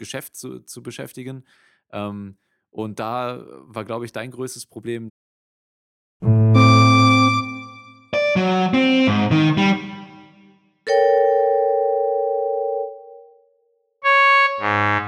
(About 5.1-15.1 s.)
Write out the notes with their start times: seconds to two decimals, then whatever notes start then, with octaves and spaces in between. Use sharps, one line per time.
6.23 A2
6.55 C4 D6
8.14 D5
8.36 F#3
8.74 C4
9.07 G#2
9.31 D#3
9.57 G3
10.87 A4 A#4 C#5 G5
14.04 C#5
14.60 G#2